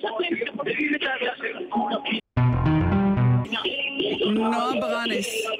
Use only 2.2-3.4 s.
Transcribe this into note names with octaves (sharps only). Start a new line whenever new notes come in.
B2
E1
D#3
F2
G3
B2